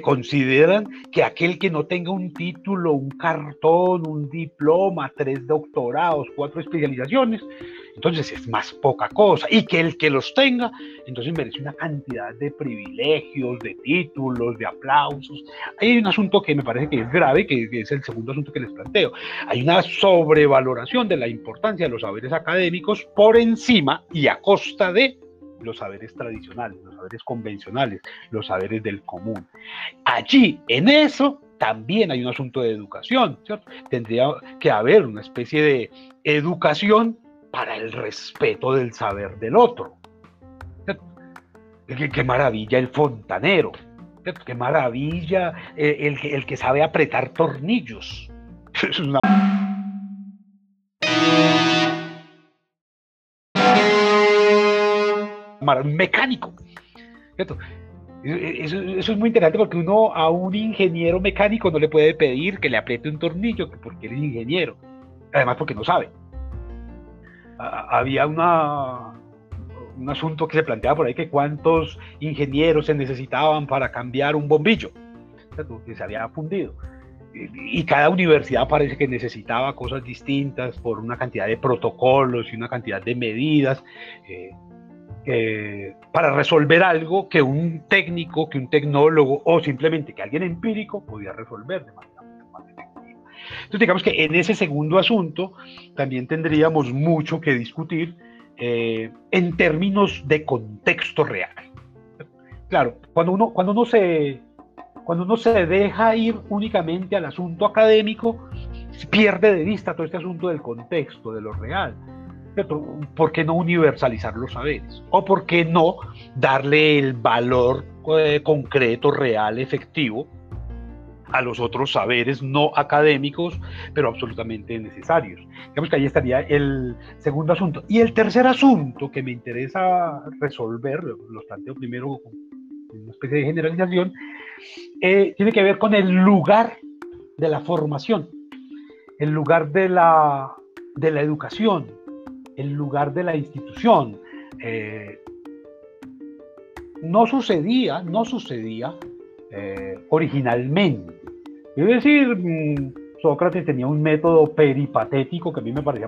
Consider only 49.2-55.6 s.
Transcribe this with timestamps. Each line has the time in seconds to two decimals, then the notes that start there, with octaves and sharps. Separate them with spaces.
49.24 G3 G#3
51.03 E3 D#4 F#4 D#5
53.56 G3 B3
53.75 G#3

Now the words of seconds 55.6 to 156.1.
un mecánico. Eso, es muy interesante porque uno a un ingeniero mecánico no le puede pedir que le apriete un tornillo porque él es ingeniero, además porque no sabe. había una, un asunto que se planteaba por ahí que cuántos ingenieros se necesitaban para cambiar un bombillo que se había fundido. Y, cada universidad parece que necesitaba cosas distintas por una cantidad de protocolos y una cantidad de medidas. Eh, eh, para resolver algo que un técnico, que un tecnólogo o simplemente que alguien empírico podía resolver de manera más efectiva. Entonces digamos que en ese segundo asunto también tendríamos mucho que discutir eh, en términos de contexto real. Claro, cuando uno, cuando uno se cuando uno se deja ir únicamente al asunto académico, pierde de vista todo este asunto del contexto, de lo real. ¿Por qué no universalizar los saberes? ¿O por qué no darle el valor eh, concreto, real, efectivo a los otros saberes no académicos, pero absolutamente necesarios? Digamos que ahí estaría el segundo asunto. Y el tercer asunto que me interesa resolver, lo planteo primero una especie de generalización, eh, tiene que ver con el lugar de la formación, el lugar de la, de la educación, el lugar de la institución. Eh, no sucedía, no sucedía eh, originalmente. Es decir, mm, Sócrates tenía un método peripatético que a mí me parecía